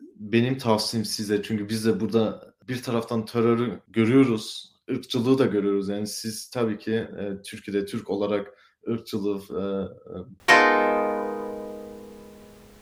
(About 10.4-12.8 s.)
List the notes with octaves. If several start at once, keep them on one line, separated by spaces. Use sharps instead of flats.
G#3 B3 D#4 F4 A4 A#4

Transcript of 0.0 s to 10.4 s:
benim tavsiyem size çünkü biz de burada bir taraftan terörü görüyoruz, ırkçılığı da görüyoruz. Yani siz tabii ki e, Türkiye'de Türk olarak ırkçılığı e, e,